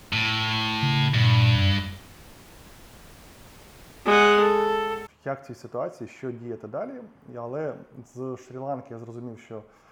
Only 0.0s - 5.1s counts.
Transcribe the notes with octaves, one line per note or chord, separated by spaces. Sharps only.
A2
C#3
G2 A#2
F#2
G#3 F#5
A4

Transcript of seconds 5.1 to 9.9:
як в цій ситуації, що діяти далі. Але з Шрі-Ланки я зрозумів, що